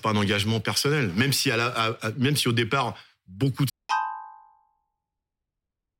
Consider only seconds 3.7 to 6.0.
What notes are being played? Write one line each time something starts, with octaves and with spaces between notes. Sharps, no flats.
G#5 A5 B5 C6 D#6 G6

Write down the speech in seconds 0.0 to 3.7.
pas un engagement personnel. Même si à la, à- à- même si au départ beaucoup de